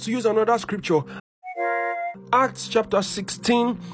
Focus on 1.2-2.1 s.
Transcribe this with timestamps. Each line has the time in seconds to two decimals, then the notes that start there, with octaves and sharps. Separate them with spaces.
1.44 F#5
1.56 F4 A#4 C#5 F5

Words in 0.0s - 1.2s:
to use another scripture.